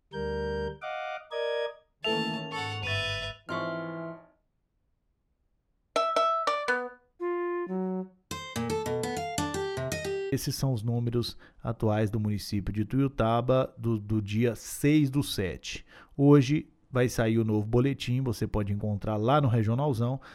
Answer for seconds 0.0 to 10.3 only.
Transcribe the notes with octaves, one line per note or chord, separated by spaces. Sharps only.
D2 G3 A#4 G6
D#5 F5 F#5 D6
A#4 D5 D#5 G#6
D#3 E3 A3 A#3 C#4 E5 A5 F7
G#2 A4 F#5 C#6
G1 B4 E5 A6 D#7
G#1 E3 F3 E5 C6 C#6 F6
E5
E5
D5
B3
F4
F#3
C5
A#2
A4
B2
B3
F5
D4
G4
C3
D#5
G4